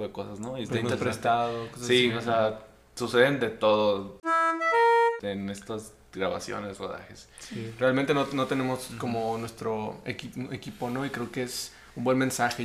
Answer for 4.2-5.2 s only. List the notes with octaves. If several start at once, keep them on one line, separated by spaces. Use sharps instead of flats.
E4
E5
A#4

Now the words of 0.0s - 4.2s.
de cosas, ¿no? Y está prestado. cosas Sí, así. o sea, suceden de todo